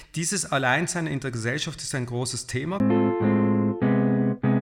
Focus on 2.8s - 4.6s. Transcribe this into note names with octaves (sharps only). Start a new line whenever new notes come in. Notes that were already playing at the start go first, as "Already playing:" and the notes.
Already playing: A2 G#3 C4
F4 A4
A2 G#3 C4
C3 G#3 B3
C3 G#3 B3